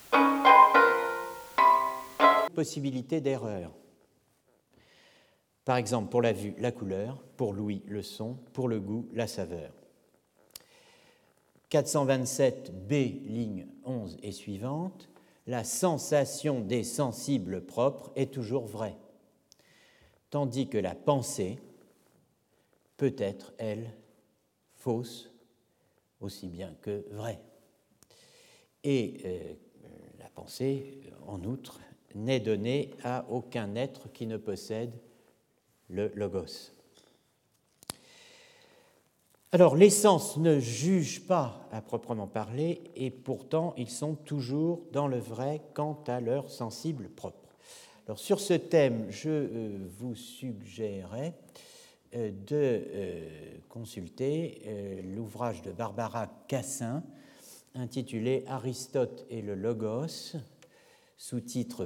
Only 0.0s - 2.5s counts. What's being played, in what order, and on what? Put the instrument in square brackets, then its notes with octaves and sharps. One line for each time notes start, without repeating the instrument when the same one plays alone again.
[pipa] C#4 D#4 B4
G#3 B4 G5 C6
F3 A#4 B4
C3 B5
D3 G#3 A#4 E5